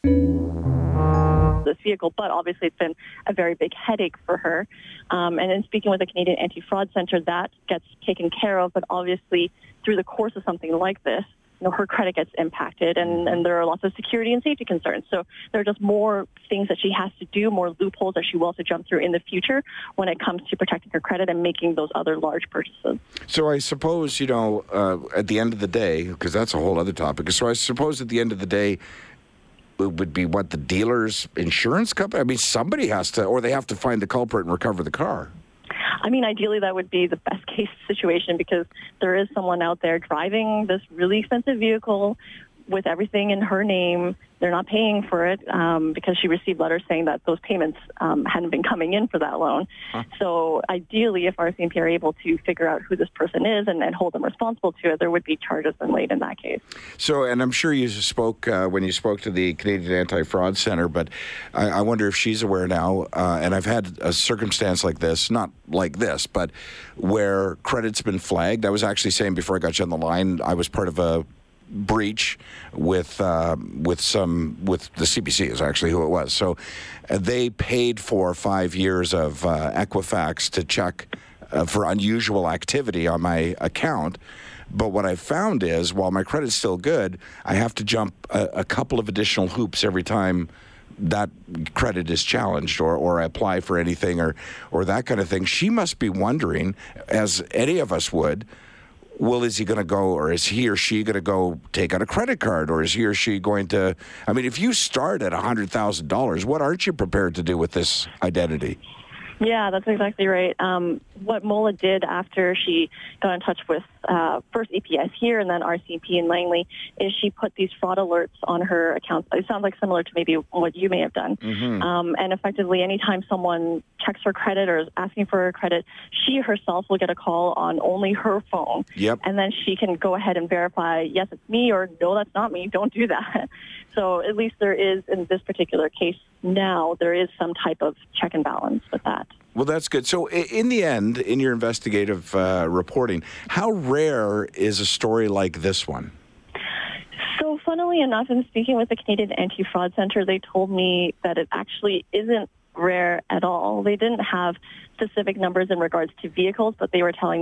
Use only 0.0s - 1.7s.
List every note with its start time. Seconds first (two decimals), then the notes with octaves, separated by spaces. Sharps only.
0.04 E2 C#4 D4 B4
0.65 C3
0.89 D#3
1.14 G#5
1.36 A#1 F#2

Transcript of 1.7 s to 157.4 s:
this vehicle. But obviously, it's been a very big headache for her. Um, and in speaking with the Canadian Anti Fraud Center, that gets taken care of. But obviously, through the course of something like this, you know, her credit gets impacted and, and there are lots of security and safety concerns. So there are just more things that she has to do, more loopholes that she will have to jump through in the future when it comes to protecting her credit and making those other large purchases. So I suppose, you know, uh, at the end of the day, because that's a whole other topic, so I suppose at the end of the day, it would be what the dealer's insurance company. I mean, somebody has to, or they have to find the culprit and recover the car. I mean, ideally, that would be the best case situation because there is someone out there driving this really expensive vehicle with everything in her name. They're not paying for it um, because she received letters saying that those payments um, hadn't been coming in for that loan. Huh. So ideally, if RCMP are able to figure out who this person is and, and, hold them responsible to it, there would be charges laid in that case. So, and I'm sure you spoke uh, when you spoke to the Canadian Anti-Fraud Center, but I, I wonder if she's aware now. Uh, and I've had a circumstance like this, not like this, but where credit's been flagged. I was actually saying before I got you on the line, I was part of a breach with uh, with some with the CBC is actually who it was. So uh, they paid for five years of uh, Equifax to check uh, for unusual activity on my account. But what I found is, while my credit's still good, I have to jump a, a couple of additional hoops every time that credit is challenged or, or I apply for anything or or that kind of thing. She must be wondering, as any of us would, well, is he going to go, or is he or she going to go take out a credit card, or is he or she going to? I mean, if you start at hundred thousand dollars, what aren't you prepared to do with this identity? Yeah, that's exactly right. Um, what Mola did after she got in touch with uh, first EPS here and then RCP in Langley is she put these fraud alerts on her account. It sounds like similar to maybe what you may have done. Mm-hmm. Um, and effectively, anytime someone checks her credit or is asking for her credit, she herself will get a call on only her phone. Yep. And then she can go ahead and verify, yes, it's me, or no, that's not me. Don't do that. So at least there is, in this particular case now, there is some type of check and balance with that. Well, that's good. So, in the end, in your investigative uh, reporting, how rare is a story like this one? So, funnily enough, in speaking with the Canadian Anti Fraud Center, they told me that it actually isn't rare at all. They didn't have specific numbers in regards to vehicles, but they were telling